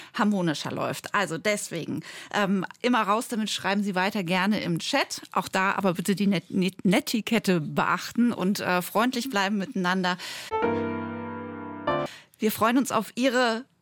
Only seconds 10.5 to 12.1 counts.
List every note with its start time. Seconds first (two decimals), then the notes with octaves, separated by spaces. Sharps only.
10.51 A4
10.62 G2 E3 A#3 A#4
11.87 D3 A3 C4 F4 D5